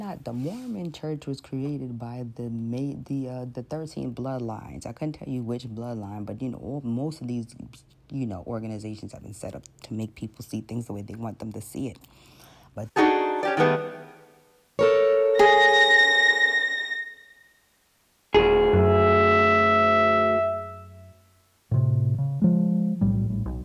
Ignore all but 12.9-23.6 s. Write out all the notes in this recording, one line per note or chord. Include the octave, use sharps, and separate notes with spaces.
D4 D#4 F#4 G#4 A4
C#4 G4 D5
D#3 G3 A3 B3 G#4
A4 A#4 C#5
G#4 A#6
D#1 D2 G#4
F#2 E5
A2 C3
C#3
F3 G#3
B1 A2 G3
A#1 A2
B1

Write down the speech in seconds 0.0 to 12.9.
not, the Mormon church was created by the the uh, the 13 bloodlines. I couldn't tell you which bloodline, but you know, all, most of these you know organizations have been set up to make people see things the way they want them to see it. But